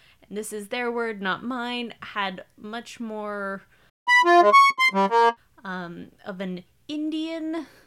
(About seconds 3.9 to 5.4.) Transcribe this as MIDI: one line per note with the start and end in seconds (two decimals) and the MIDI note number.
4.08 4.22 83
4.25 4.41 65
4.41 4.50 56
4.53 4.70 85
4.79 4.88 84
4.94 5.06 55
5.10 5.29 58